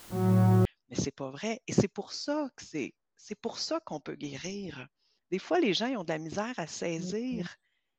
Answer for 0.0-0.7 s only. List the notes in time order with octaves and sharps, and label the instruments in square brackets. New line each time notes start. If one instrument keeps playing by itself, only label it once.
[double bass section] A2 F#3